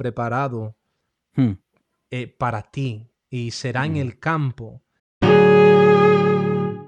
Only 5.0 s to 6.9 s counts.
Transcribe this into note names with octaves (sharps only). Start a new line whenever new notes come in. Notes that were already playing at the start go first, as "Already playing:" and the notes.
A2 D3 F#3 G#4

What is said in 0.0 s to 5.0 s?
preparado hmm. eh, para ti y será en hmm. el campo